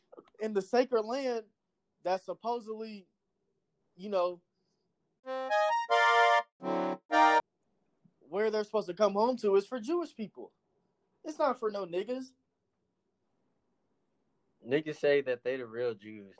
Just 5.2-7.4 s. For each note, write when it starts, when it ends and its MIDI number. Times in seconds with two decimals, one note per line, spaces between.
5.26 5.48 60
5.50 5.69 75
5.50 5.69 80
5.69 5.84 82
5.91 6.39 70
5.91 6.39 74
5.91 6.39 77
5.91 6.39 84
6.63 6.93 50
6.63 6.93 52
6.63 6.93 54
6.63 6.93 60
7.12 7.38 63
7.12 7.38 70
7.12 7.38 74
7.12 7.38 77
7.12 7.38 79
7.12 7.38 82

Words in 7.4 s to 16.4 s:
where they're supposed to come home to is for Jewish people. It's not for no niggas. Niggas say that they the real Jews.